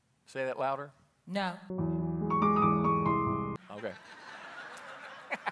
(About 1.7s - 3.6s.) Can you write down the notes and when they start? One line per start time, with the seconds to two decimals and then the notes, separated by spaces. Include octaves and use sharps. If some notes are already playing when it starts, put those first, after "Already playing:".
Already playing: F#3
1.78 E2
1.98 E3
2.21 G#3
2.30 C#6
2.41 G#3 D6
2.56 D#6
2.62 E2 D6
2.84 G#3 C#6
3.05 C2 C6
3.26 C2